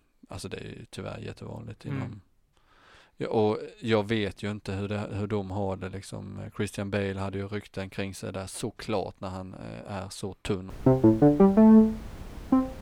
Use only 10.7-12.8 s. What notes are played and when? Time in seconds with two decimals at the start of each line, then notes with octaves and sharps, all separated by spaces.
10.86 C3
11.03 A2
11.22 D3
11.40 G3
11.57 A3
12.52 C4